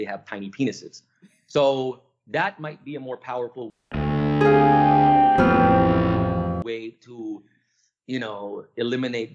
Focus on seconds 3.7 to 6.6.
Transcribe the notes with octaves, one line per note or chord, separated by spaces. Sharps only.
D2
C4 G4 G#4 F5
A1 F2 B3 F6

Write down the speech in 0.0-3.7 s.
they have tiny penises so that might be a more powerful